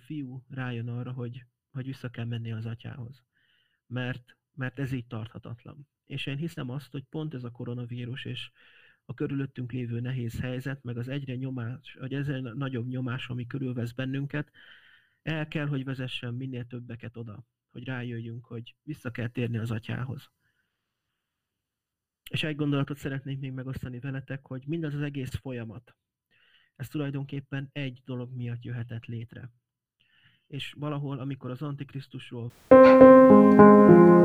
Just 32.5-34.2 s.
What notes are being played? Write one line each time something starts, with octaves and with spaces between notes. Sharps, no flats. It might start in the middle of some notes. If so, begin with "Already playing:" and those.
C4
C4
G#3
G#3
F3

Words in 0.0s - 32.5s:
fiú rájön arra, hogy, hogy vissza kell menni az atyához. Mert, mert ez így tarthatatlan. És én hiszem azt, hogy pont ez a koronavírus és a körülöttünk lévő nehéz helyzet, meg az egyre nyomás, vagy ezre nagyobb nyomás, ami körülvesz bennünket, el kell, hogy vezessen minél többeket oda, hogy rájöjjünk, hogy vissza kell térni az atyához. És egy gondolatot szeretnék még megosztani veletek, hogy mindaz az egész folyamat, ez tulajdonképpen egy dolog miatt jöhetett létre. És valahol, amikor az Antikrisztusról